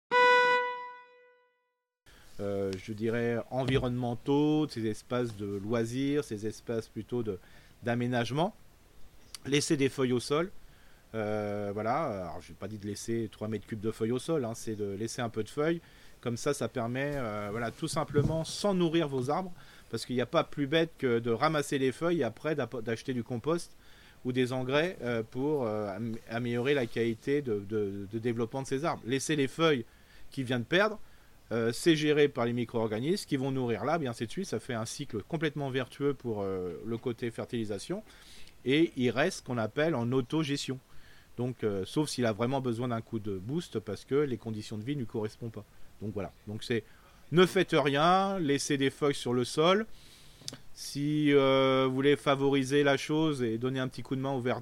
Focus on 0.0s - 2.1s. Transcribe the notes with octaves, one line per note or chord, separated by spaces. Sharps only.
B4